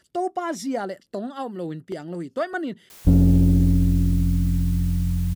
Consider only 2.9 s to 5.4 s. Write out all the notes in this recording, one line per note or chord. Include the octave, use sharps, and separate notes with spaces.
F1 F2 C#4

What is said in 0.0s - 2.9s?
To pa zia le tong aum lo in piang lo hi toy manin.